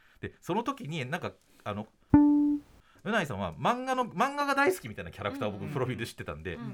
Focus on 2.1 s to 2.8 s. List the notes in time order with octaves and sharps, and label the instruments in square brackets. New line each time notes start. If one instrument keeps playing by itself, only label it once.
[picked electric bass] D4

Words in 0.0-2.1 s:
でその時になんかあの